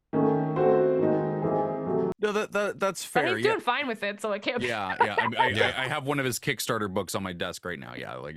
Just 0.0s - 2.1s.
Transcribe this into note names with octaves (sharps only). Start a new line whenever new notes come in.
D#3 A3 C#4
A3 C4 F#4 C5
D#3 G#3 D#4
E3 C4 D#4 G#4
C3 F#3 A3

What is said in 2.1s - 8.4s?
No that, that that's but fair he's yeah. doing fine with it so it can't be. Yeah yeah I, I, Yeah. I, I have one of his kickstarter books on my desk right now yeah like